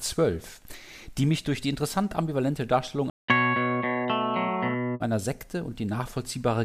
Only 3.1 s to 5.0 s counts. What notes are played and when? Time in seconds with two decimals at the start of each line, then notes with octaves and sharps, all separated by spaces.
3.30 B2 C#5
3.56 B2
3.83 B2
4.10 A3
4.36 F#3
4.63 B2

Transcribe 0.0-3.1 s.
12, die mich durch die interessant ambivalente Darstellung